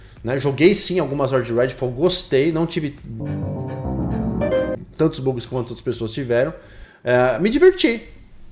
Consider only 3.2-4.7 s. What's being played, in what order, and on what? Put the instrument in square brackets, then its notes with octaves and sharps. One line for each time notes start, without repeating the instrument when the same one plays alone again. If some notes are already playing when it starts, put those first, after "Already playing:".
Already playing: [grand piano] G1
G2
G1
C3
C4
C2
A#1
A3
F#3
[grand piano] D#4 [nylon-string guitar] D5
[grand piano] C4 [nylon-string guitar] C5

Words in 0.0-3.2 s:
né? Joguei sim algumas horas de Redfall, gostei, não tive